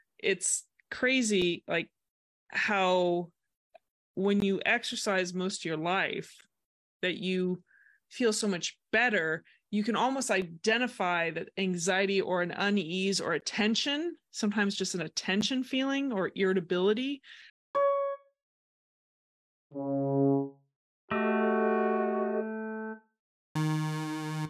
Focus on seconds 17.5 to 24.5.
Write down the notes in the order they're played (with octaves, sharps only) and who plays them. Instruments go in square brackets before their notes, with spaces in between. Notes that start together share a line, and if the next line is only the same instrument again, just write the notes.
[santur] C#5
[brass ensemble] C#3
[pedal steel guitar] A3 [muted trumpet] F#4 [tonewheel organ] G4 A4 D#5
[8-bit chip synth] D#3